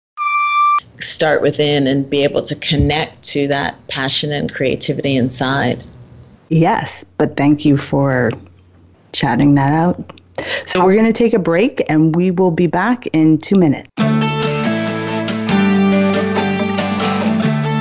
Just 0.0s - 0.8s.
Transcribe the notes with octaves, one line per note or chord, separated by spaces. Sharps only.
D6